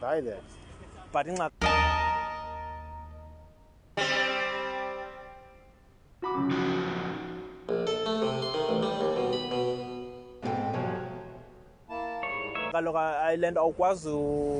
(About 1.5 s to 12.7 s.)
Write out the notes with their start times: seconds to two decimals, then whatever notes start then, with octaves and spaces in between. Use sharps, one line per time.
1.61 D#2 A#4 D#5 A5
3.97 G3 C4
6.22 F#4 B5 D6
6.34 C#2 F#2
6.51 F3 D#4 F#4
7.69 A#1
7.87 A4
8.06 A3
8.22 C3
8.42 C6
8.54 D#3
8.69 A1
8.83 G3
9.01 D#2
9.16 B2
9.33 B5
9.51 B2
10.42 G#2 B2 C4 F#4 A4 G5
10.73 E2 B2 F3 F#3 G4 C#5
11.89 A#3 E4 A5
12.23 G#2 G3 C#5
12.55 E3 A3 D#4 C#5 E5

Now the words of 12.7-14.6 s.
kaloku ayile nto awukwazi